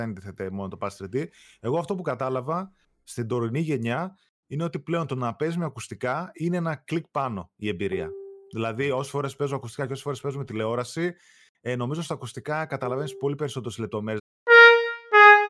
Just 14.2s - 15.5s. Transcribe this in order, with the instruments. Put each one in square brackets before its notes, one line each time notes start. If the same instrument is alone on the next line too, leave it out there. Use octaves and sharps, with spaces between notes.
[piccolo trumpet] A#4
G#4